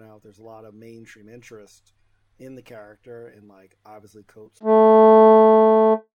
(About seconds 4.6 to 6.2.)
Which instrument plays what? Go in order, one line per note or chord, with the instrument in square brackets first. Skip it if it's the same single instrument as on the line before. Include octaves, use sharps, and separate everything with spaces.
[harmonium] A3